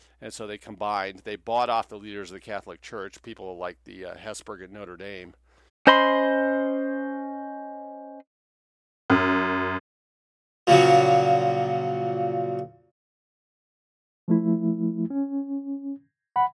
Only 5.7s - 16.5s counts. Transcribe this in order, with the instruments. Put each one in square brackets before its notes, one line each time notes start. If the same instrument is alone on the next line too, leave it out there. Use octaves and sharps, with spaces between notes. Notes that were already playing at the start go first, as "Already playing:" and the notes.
[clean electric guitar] C#4 C5 D#5 B5 C6
[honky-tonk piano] F#2
[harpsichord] A#2 C#3 F3 F#3
[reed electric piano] F3 A3 E4
C#4
F#5 B5